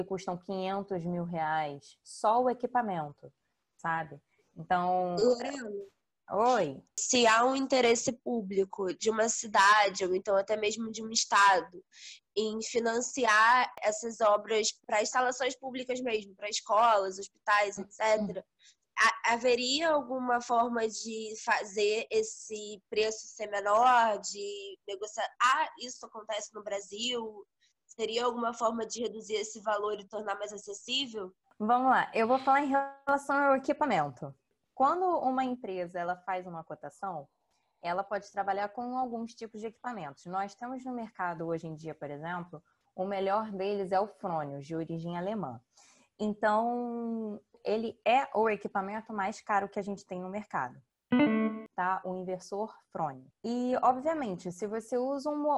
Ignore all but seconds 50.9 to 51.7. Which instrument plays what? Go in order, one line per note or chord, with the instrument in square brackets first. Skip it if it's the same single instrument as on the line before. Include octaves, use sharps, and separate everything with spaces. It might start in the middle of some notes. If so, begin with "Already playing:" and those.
[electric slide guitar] B3
D4
A3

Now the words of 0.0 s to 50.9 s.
custam 500 mil reais, só o equipamento, sabe? Então. Oi. Se há um interesse público de uma cidade, ou então até mesmo de um estado, em financiar essas obras para instalações públicas mesmo, para escolas, hospitais, etc., haveria alguma forma de fazer esse preço ser menor, de negociar? Ah, isso acontece no Brasil? Seria alguma forma de reduzir esse valor e tornar mais acessível? Vamos lá, eu vou falar em relação ao equipamento. Quando uma empresa ela faz uma cotação, ela pode trabalhar com alguns tipos de equipamentos. Nós temos no mercado hoje em dia, por exemplo, o melhor deles é o Fronius, de origem alemã. Então, ele é o equipamento mais caro que a gente tem no mercado,